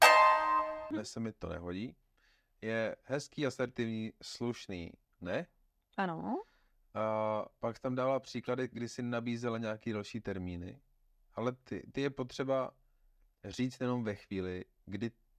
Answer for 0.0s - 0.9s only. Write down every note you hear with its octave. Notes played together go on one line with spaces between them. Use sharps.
D#4 A5 A#5 C6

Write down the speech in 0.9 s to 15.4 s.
dnes se mi to nehodí, je hezký, asertivní, slušný ne, Ano, a pak tam dala příklady, kdy si nabízela nějaký další termíny, ale ty, ty je potřeba říct jenom ve chvíli, kdy